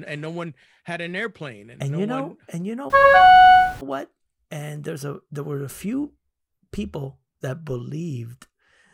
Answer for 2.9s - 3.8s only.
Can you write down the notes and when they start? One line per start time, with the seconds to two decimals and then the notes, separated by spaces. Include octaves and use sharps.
2.93 C#5
3.04 C#5
3.14 F#5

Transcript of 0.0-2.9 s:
and no one had an airplane and, and no you know one, and you know